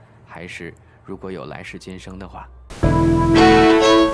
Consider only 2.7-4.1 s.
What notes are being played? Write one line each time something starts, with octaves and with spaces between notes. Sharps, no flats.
E1 D3 E4
A3 F#4
C#5